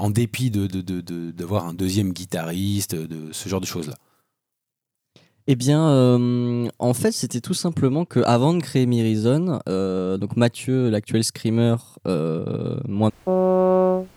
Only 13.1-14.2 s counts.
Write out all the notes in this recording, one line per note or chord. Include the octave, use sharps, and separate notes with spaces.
F#3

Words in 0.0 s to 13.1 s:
en dépit d'avoir un deuxième guitariste, de ce genre de choses-là? Eh bien, euh, en fait, c'était tout simplement que avant de créer Mirizon, euh, donc Mathieu, l'actuel screamer, euh, moi